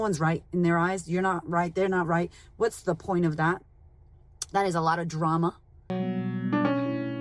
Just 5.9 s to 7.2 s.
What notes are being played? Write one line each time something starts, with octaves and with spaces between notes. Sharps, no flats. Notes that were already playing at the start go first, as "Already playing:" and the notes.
Already playing: B2 F#3
G3 B3
B2
G3 B3
D4
B2 C#4
A3 E4